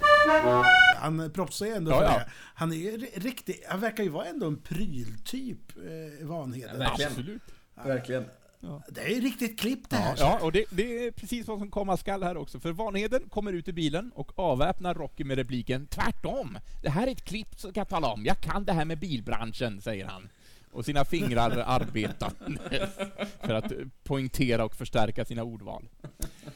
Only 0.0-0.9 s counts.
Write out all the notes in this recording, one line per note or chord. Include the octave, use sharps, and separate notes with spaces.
D5
D#4
B2
F#5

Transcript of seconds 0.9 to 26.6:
Han propsar ju ändå Ja, för ja. det. Han är ju ri- riktigt... Han verkar ju vara ändå en pryltyp, eh, Vanheden. Ja, verkligen. Absolut. Verkligen. Det är riktigt klipp det Ja, här. ja, och det, det är precis vad som komma skall här också. För Vanheden kommer ut ur bilen och avväpnar Rocky med repliken Tvärtom! Det här är ett klipp som jag tala om. Jag kan det här med bilbranschen, säger han. Och sina fingrar arbetar för att poängtera och förstärka sina ordval.